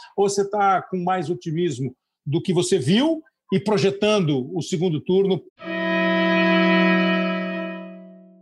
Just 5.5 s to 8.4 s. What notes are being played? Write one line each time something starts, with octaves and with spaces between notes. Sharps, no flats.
F#3 E4 D#5